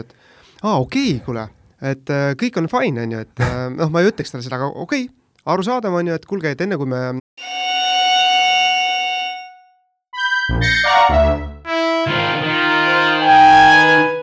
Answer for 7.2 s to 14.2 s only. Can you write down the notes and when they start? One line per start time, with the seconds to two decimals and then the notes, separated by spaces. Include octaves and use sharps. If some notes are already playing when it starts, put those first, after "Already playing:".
7.45 F#5 F7
10.13 B5 G6
10.49 A#1
10.61 G6 A6 A#6 C7 C#7
10.84 D5 F5 F#5 A#5 C#6
11.09 D2 E5
11.67 E4
12.07 D#3 C4 F4
12.41 D#3 F4
12.87 C5
13.22 G5 G#5
13.75 B4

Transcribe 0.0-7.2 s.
et aa, okei okay,, kuule, et äh, kõik on fine, on ju, et äh, noh, ma ei ütleks talle seda, aga okei okay,, arusaadav on ju, et kuulge, et enne kui me